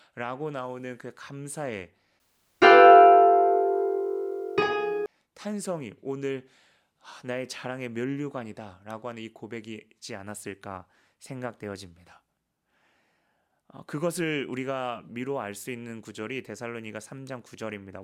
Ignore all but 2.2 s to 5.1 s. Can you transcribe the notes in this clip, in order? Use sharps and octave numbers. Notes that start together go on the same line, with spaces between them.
F4 G4 A4 B4 F5 G5
G#4 G#5